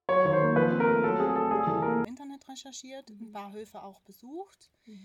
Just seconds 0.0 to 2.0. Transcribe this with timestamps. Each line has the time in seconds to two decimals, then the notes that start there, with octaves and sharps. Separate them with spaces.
0.09 F#3 C#5
0.25 D#3 C#5
0.33 C5
0.40 A#3
0.56 F3 B4
0.72 C4
0.80 A#4
0.88 A3
1.04 F#3 A4
1.19 C4 G#4
1.35 A3 A4
1.51 G3 G#4
1.67 E3 A4
1.82 A#3 A#4